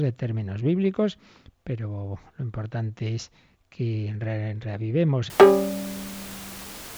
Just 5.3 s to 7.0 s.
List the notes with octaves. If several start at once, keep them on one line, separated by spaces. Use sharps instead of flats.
G3 C#4 G#4